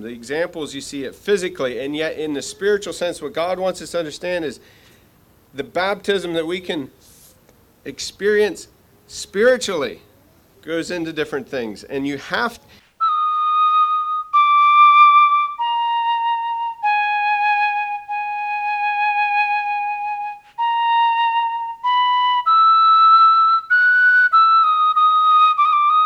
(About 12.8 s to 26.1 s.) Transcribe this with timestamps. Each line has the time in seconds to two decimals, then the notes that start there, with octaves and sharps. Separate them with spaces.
13.01 E6
13.09 D#6
14.33 D6
15.59 A#5
16.83 G#5
18.08 G#5
20.58 A#5
21.84 B5
22.46 E6
23.70 F#6
24.33 E6
24.64 D#6
24.96 D#6
25.58 D6
25.65 D#6
25.73 D6
25.90 D#6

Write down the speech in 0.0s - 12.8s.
The examples you see it physically, and yet in the spiritual sense, what God wants us to understand is the baptism that we can experience spiritually goes into different things. And you have